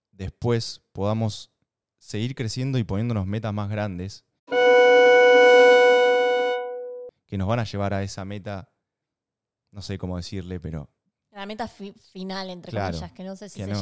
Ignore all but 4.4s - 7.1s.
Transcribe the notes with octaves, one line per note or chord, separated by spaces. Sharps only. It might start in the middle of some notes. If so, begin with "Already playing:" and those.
B4 F#5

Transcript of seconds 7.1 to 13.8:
que nos van a llevar a esa meta, no sé cómo decirle, pero La meta fi- final, entre Claro, comillas, que no sé si se no.